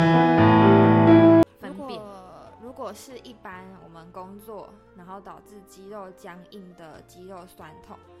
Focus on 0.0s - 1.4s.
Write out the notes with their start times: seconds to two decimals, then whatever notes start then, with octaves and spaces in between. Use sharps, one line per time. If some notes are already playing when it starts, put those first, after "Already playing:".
Already playing: E3
0.14 B3
0.38 A2
0.61 G3
0.84 E3
1.07 E4